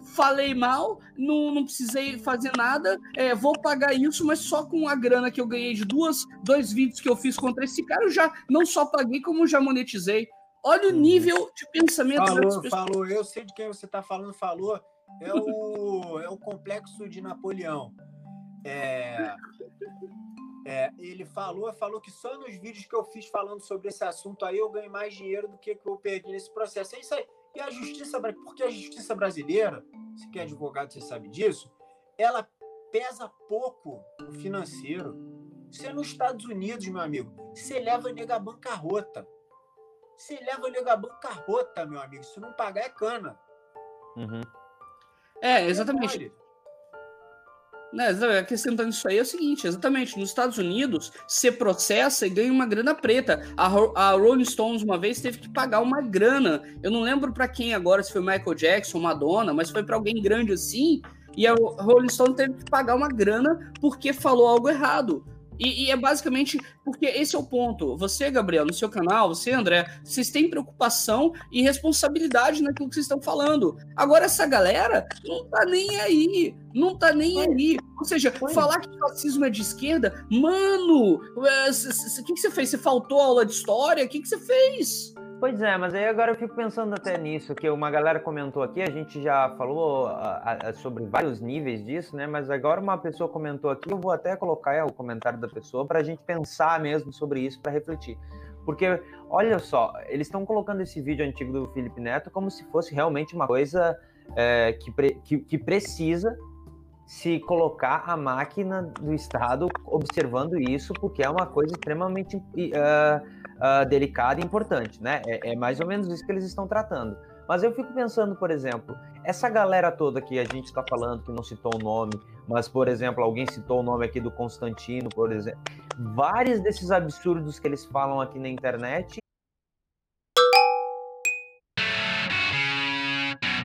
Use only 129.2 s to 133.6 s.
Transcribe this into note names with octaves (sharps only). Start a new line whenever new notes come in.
B4 D6 E6 G6
G5 G#5
D#7
F#3 A3
G2 F#4
C#3
F#2 B2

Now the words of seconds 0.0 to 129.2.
falei mal, não, não precisei fazer nada, é, vou pagar isso, mas só com a grana que eu ganhei de duas, dois vídeos que eu fiz contra esse cara, eu já não só paguei, como já monetizei. Olha o uhum. nível de pensamento falou, Falou, eu sei de quem você está falando, falou. É o, é o complexo de Napoleão. É, é, ele falou, falou que só nos vídeos que eu fiz falando sobre esse assunto aí eu ganhei mais dinheiro do que, que eu perdi nesse processo. É isso aí. E a justiça, porque a justiça brasileira, se quer advogado, você sabe disso, ela pesa pouco o financeiro. Você é nos Estados Unidos, meu amigo, você leva nega bancarrota. Você leva nega bancarrota, meu amigo. Se não pagar, é cana. Uhum. É, exatamente. Né, acrescentando isso aí é o seguinte, exatamente, nos Estados Unidos, você processa e ganha uma grana preta. A, a Rolling Stones uma vez teve que pagar uma grana. Eu não lembro para quem agora, se foi Michael Jackson, Madonna, mas foi para alguém grande assim. E a Rolling Stone teve que pagar uma grana porque falou algo errado. E, e, é basicamente porque esse é o ponto. Você, Gabriel, no seu canal, você, André, vocês têm preocupação e responsabilidade naquilo que vocês estão falando. Agora, essa galera não tá nem aí. Não tá nem Foi. aí. Ou seja, Foi. falar que fascismo é de esquerda, mano, o é, que, que você fez? Você faltou aula de história? O que, que você fez? Pois é, mas aí agora eu fico pensando até nisso, que uma galera comentou aqui, a gente já falou a, a, sobre vários níveis disso, né? Mas agora uma pessoa comentou aqui, eu vou até colocar o comentário da pessoa para a gente pensar mesmo sobre isso, para refletir. Porque, olha só, eles estão colocando esse vídeo antigo do Felipe Neto como se fosse realmente uma coisa é, que, que, que precisa se colocar a máquina do Estado observando isso, porque é uma coisa extremamente uh, uh, delicada e importante, né? É, é, mais ou menos isso que eles estão tratando. Mas eu fico pensando, por exemplo, essa galera toda que a gente está falando, que não citou o nome, mas, por exemplo, alguém citou o nome aqui do Constantino, por exemplo. Vários desses absurdos que eles falam aqui na internet,